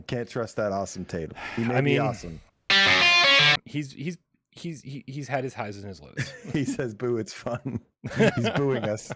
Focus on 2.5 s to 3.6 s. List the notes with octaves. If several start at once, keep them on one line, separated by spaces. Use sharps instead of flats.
G3
F#2
F4
C#4
D3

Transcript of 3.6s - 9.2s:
he's he's he's he, he's had his highs and his lows. He says, "Boo, it's fun." He's booing us.